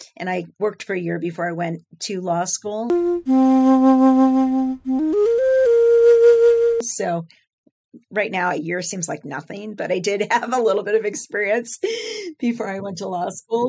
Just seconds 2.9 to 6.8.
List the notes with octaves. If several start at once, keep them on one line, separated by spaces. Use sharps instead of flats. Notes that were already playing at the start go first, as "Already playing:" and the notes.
Already playing: F4
C4
C4
D#4
G#4
A#4
C5
A#4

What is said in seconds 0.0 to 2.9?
And I worked for a year before I went to law school.